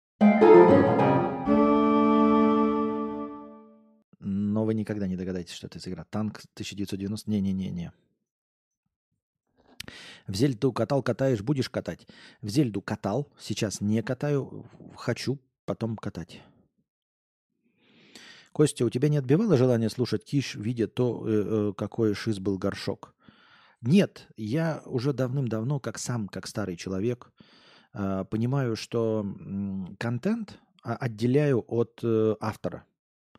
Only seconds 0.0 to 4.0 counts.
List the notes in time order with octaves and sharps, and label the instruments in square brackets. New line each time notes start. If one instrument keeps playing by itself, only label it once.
[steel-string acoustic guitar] G#3 E5 F5 G5
D#4 F4 A4 F5 G#5 A#5
F3 E4 G4
G2 D3 D#3 G#3 C#4
B2 B3 F5
F2 C#3 G3 G5 G#5 A#5
[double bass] A3 D4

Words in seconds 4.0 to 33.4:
Но вы никогда не догадаетесь, что это за игра. Танк 1990. Не-не-не-не. В Зельду катал, катаешь, будешь катать. В Зельду катал, сейчас не катаю, хочу потом катать. Костя, у тебя не отбивало желание слушать Киш, видя то, э, э, какой шиз был горшок? Нет, я уже давным-давно, как сам, как старый человек, э, понимаю, что м, контент отделяю от э, автора.